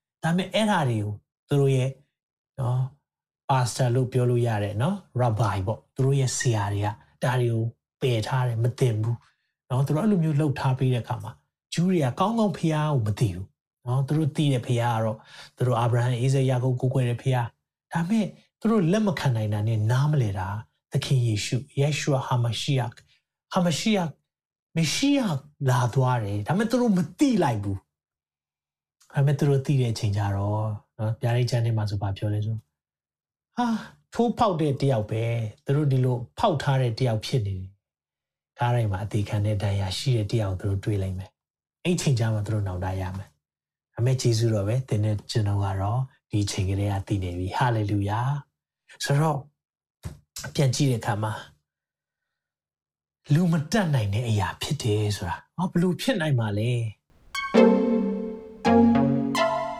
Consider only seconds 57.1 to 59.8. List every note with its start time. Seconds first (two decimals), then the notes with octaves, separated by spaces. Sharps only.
57.35 C#6 G6 C#7
57.54 G3 A#3 C4 A4 C5
58.65 F#2 A#3 C4 G#5
58.95 C#3
59.35 E5 F5 A5 B5 C6